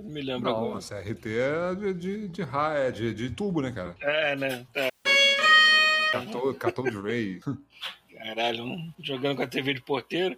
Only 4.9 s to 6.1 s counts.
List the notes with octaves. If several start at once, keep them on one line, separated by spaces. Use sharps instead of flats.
C#5
D#5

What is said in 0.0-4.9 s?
Não me lembro Não, agora. a CRT é de, de, de, é de, de tubo, né, cara? É, né? Tá.